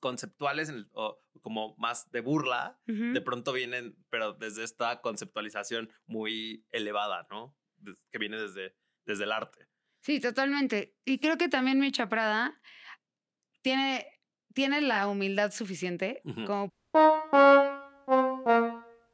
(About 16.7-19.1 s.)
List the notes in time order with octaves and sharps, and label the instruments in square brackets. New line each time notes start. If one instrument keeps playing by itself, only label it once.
[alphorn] D#4
C#4
C4
A#3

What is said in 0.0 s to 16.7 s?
conceptuales el- o como más de burla, de pronto vienen, pero desde esta conceptualización muy elevada, ¿no? Que viene desde, desde el arte. Sí, totalmente. Y creo que también Micha Prada tiene, tiene la humildad suficiente como